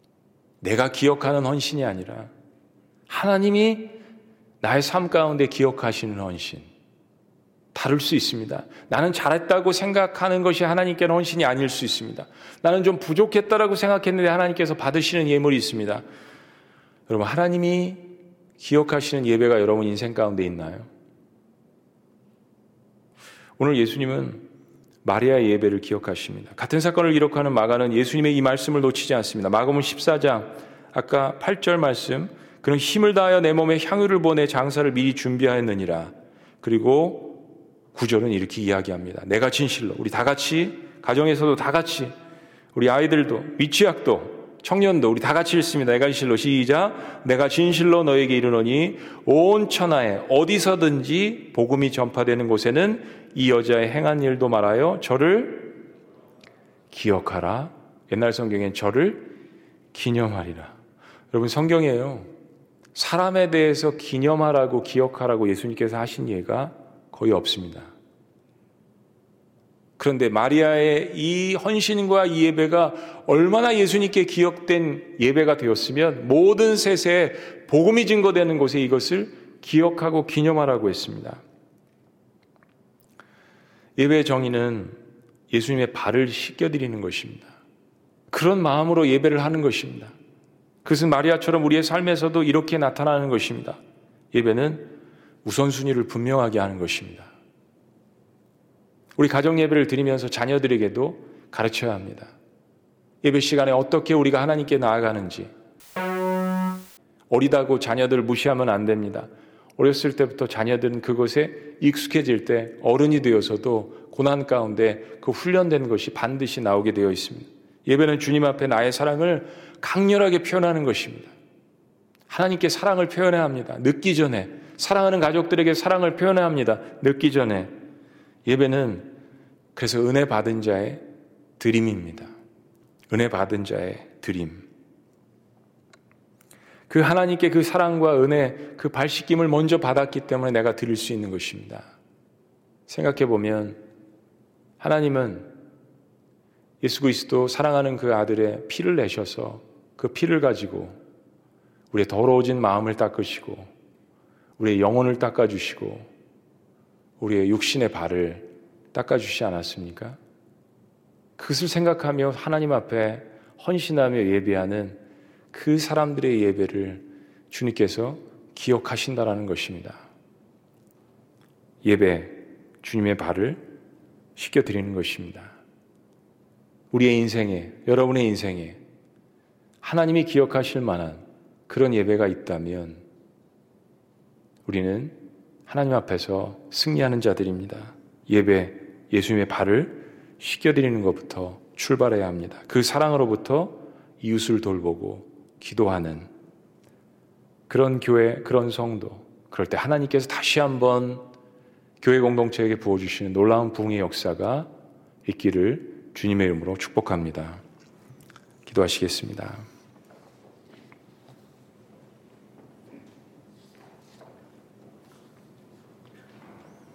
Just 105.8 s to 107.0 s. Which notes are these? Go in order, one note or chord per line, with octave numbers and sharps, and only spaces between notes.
F#3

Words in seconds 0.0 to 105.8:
내가 기억하는 헌신이 아니라 하나님이 나의 삶 가운데 기억하시는 헌신. 다를 수 있습니다. 나는 잘했다고 생각하는 것이 하나님께는 헌신이 아닐 수 있습니다. 나는 좀 부족했다라고 생각했는데 하나님께서 받으시는 예물이 있습니다. 여러분, 하나님이 기억하시는 예배가 여러분 인생 가운데 있나요? 오늘 예수님은 마리아의 예배를 기억하십니다. 같은 사건을 기록하는 마가는 예수님의 이 말씀을 놓치지 않습니다. 마가문 14장, 아까 8절 말씀, 그런 힘을 다하여 내 몸에 향유를 보내 장사를 미리 준비하였느니라. 그리고 구절은 이렇게 이야기합니다. 내가 진실로 우리 다 같이 가정에서도 다 같이 우리 아이들도 미취학도 청년도 우리 다 같이 읽습니다. 내가 진실로 시작. 내가 진실로 너에게 이르노니 온 천하에 어디서든지 복음이 전파되는 곳에는 이 여자의 행한 일도 말하여 저를 기억하라. 옛날 성경엔 저를 기념하리라. 여러분 성경이에요. 사람에 대해서 기념하라고 기억하라고 예수님께서 하신 예가 거의 없습니다. 그런데 마리아의 이 헌신과 이 예배가 얼마나 예수님께 기억된 예배가 되었으면 모든 셋에 복음이 증거되는 곳에 이것을 기억하고 기념하라고 했습니다. 예배의 정의는 예수님의 발을 씻겨드리는 것입니다. 그런 마음으로 예배를 하는 것입니다. 그것은 마리아처럼 우리의 삶에서도 이렇게 나타나는 것입니다. 예배는 우선순위를 분명하게 하는 것입니다. 우리 가정 예배를 드리면서 자녀들에게도 가르쳐야 합니다. 예배 시간에 어떻게 우리가 하나님께 나아가는지